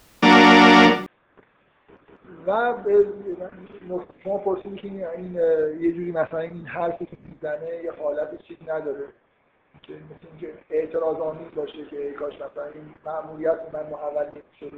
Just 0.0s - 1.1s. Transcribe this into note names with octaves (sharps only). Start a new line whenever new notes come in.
F#3 A#3 D4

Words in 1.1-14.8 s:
و شما پرسیدید که این یه جوری مثلا این حرفی که می‌زنه یه حالت چیزی نداره. که مثل اینکه اعتراض آمیز باشه که ای کاش مثلا این معمولیت من محول شده